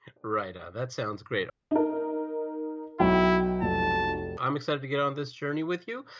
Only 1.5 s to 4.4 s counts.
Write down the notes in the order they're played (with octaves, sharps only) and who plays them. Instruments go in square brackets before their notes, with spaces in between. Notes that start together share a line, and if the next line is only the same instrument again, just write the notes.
[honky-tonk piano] D#4 A#4
[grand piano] B1 F#3 [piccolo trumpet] E4 [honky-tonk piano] G5
[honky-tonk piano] F1 [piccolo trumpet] A5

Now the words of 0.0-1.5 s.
Right, uh, that sounds great.